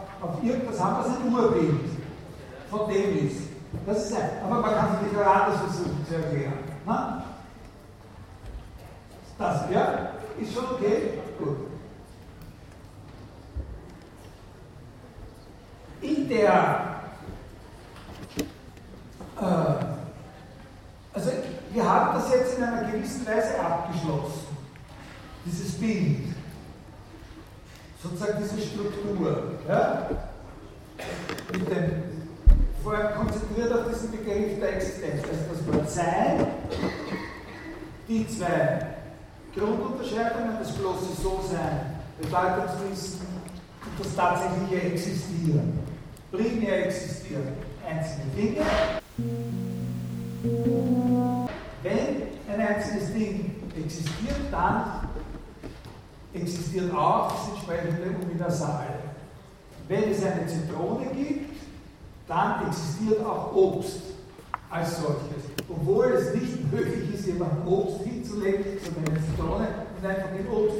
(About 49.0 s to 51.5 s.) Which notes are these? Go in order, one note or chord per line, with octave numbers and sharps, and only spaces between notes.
B2 A#3
F#3 A#3
B2
F#3 A#3
B2 A#3
A#3 C4
F#3 A#3
B3
B2 B3